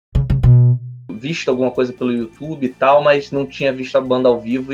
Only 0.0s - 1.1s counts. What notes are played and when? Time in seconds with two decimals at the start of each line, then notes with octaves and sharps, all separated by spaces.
0.15 C#3
0.30 C#3
0.43 B2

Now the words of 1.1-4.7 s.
visto alguma coisa pelo YouTube e tal, mas não tinha visto a banda ao vivo